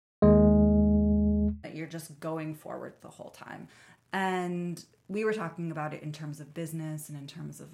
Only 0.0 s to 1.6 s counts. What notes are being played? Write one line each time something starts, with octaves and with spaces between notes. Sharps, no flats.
D#2 G#3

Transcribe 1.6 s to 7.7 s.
that you're just going forward the whole time. And we were talking about it in terms of business and in terms of